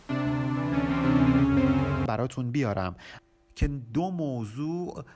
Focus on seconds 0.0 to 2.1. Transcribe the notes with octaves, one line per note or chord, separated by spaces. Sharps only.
C3 D4
D2
C3
E3
D2 C#4
D2 C4
C3 D4
D2 C#4
C4
C#3 C#4
F#2
C4
F#2 C#4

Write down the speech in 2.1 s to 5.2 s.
براتون بیارم. که دو موضوع